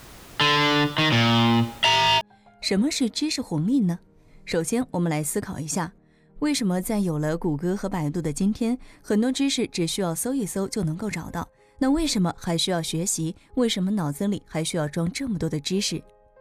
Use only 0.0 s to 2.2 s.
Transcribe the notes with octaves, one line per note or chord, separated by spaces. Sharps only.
D3
D#3
A#2
E5 A#5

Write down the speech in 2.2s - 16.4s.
什么是知识红利呢？首先，我们来思考一下。为什么在有了谷歌和百度的今天，很多知识只需要搜一搜就能够找到？那为什么还需要学习？为什么脑子里还需要装这么多的知识？